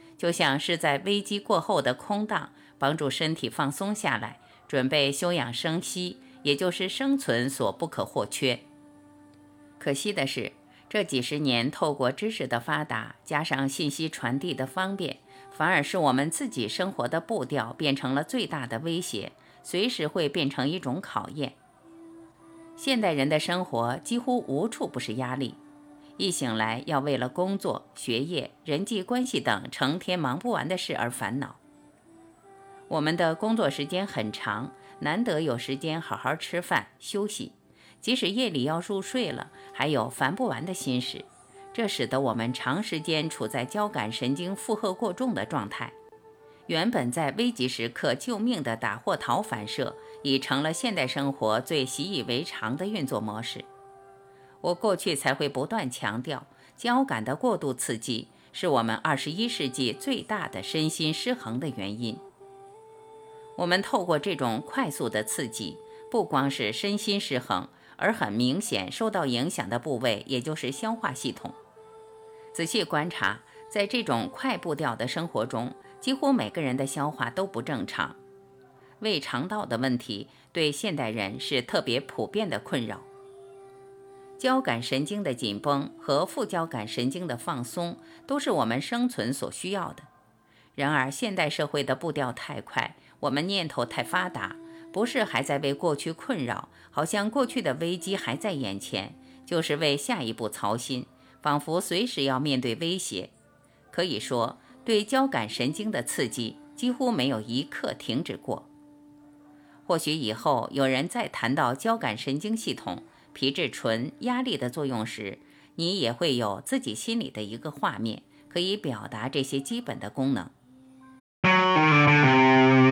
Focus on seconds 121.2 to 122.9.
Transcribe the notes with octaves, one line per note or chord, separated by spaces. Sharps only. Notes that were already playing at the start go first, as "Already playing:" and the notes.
F#3
D#3
D3
D3
C3